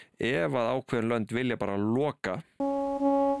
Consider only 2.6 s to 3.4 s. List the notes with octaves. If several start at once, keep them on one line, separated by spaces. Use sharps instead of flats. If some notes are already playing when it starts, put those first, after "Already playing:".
Already playing: C#4
C#4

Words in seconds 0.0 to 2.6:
ef að ákveðin lönd vilja bara loka